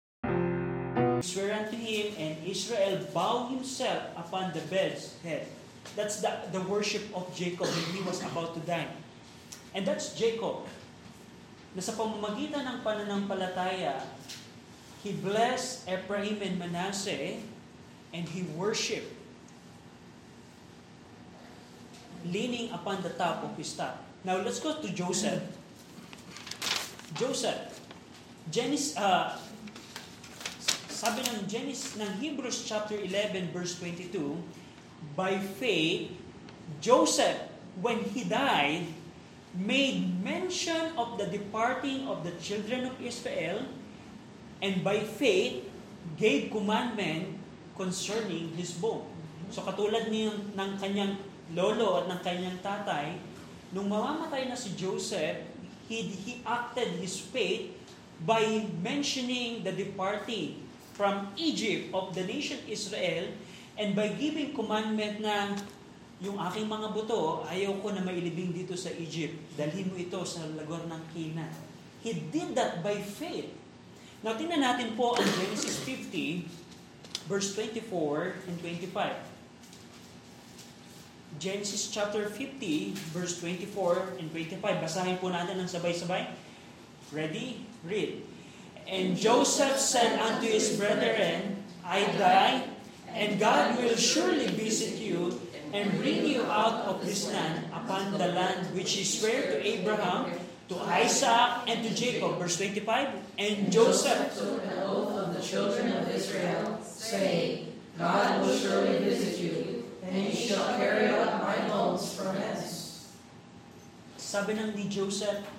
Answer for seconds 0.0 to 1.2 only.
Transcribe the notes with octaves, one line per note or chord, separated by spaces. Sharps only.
C2 C3 F3
B2 B3 F4